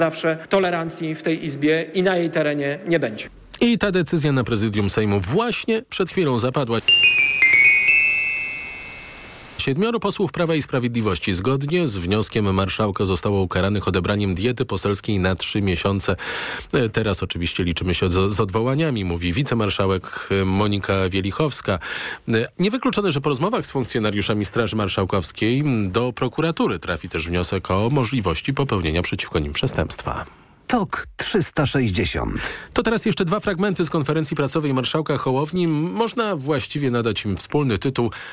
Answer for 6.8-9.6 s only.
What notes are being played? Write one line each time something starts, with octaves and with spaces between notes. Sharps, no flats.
F7
D#7
D7
C7
C#7
D#7
E7